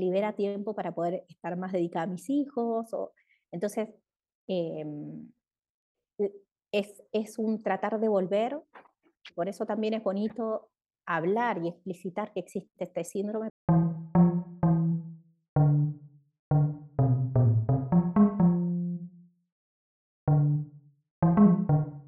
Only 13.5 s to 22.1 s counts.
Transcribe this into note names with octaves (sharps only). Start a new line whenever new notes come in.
E3
F3
E3
D3
D3
C3
B2
C3
B2
A2
C3
F3
G#3
F3
D3
E3
G#3
F3
D3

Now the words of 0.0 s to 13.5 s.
libera tiempo para poder estar más dedicada a mis hijos. O, entonces, em, es, es un tratar de volver, por eso también es bonito hablar y explicitar que existe este síndrome,